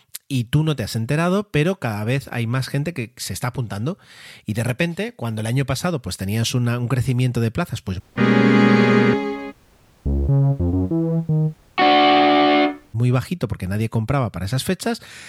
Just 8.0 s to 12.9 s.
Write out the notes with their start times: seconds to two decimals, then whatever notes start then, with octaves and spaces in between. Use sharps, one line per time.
8.18 B2 G3 G#3 A#3 C#4 G#4
10.06 C#2
10.29 C#3
10.60 F2
10.73 F#2
10.91 E3
11.29 D#3
11.79 D4 F#4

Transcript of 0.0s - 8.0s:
y tú no te has enterado, pero cada vez hay más gente que se está apuntando y de repente, cuando el año pasado pues tenías una- un crecimiento de plazas pues